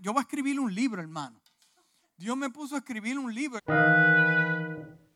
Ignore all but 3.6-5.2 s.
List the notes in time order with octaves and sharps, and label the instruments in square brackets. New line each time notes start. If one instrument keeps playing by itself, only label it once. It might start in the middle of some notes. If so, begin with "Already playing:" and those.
[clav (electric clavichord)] D#3 D#5 F5 [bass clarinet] E3 [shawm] B4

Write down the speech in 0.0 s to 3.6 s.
Yo voy a escribir un libro, hermano. Dios me puso a escribir un libro.